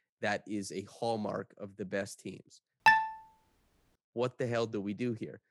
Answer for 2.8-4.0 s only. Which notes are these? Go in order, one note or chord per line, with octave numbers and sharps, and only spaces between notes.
A5 A6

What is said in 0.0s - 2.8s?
that is a hallmark of the best teams.